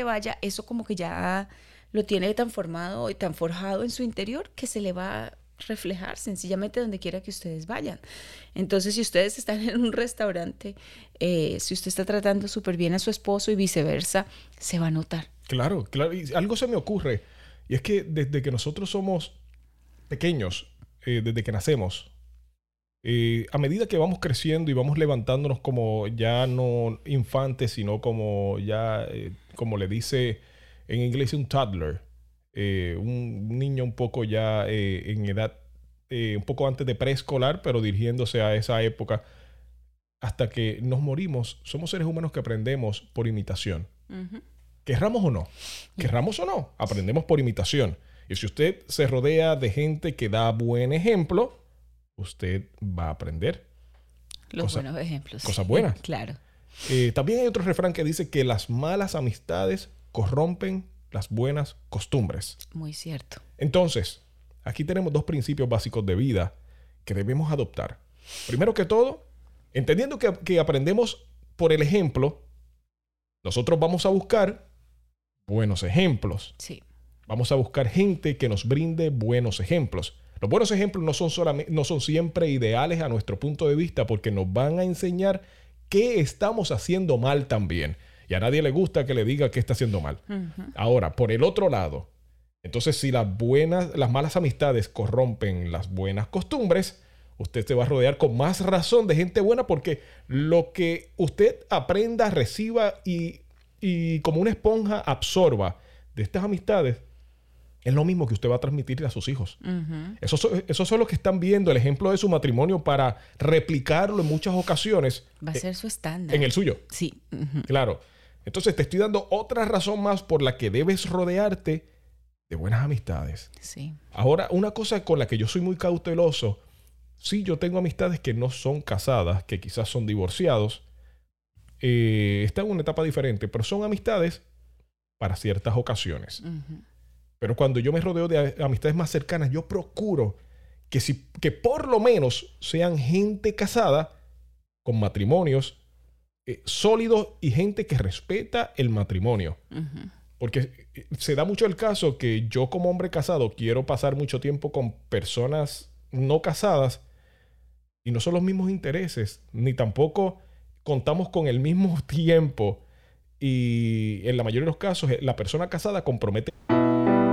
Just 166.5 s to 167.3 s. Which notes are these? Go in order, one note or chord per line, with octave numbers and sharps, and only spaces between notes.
B2 E4
G3 B3